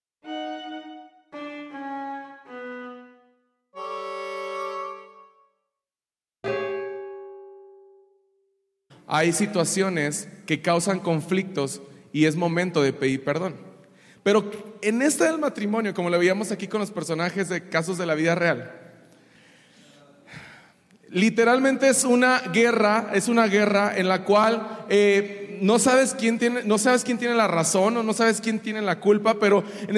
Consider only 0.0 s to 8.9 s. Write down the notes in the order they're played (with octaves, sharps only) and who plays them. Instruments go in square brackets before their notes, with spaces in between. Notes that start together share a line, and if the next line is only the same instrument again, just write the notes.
[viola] D#4 F#5
[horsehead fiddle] D4
C#4
B3
[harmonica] G3 A4 C#5
[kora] G4 G#4 C#5